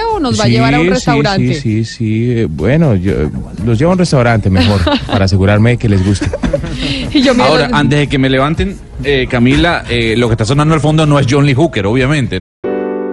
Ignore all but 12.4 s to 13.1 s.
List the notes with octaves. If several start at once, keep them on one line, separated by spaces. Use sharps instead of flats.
G3 B3 D4 F#4 A4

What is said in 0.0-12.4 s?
o nos va a llevar a un restaurante? Sí, sí, sí, bueno, yo los llevo a un restaurante mejor para asegurarme de que les guste. Ahora, antes de que me levanten, eh, Camila, eh, lo que está sonando al fondo no es John Lee Hooker, obviamente,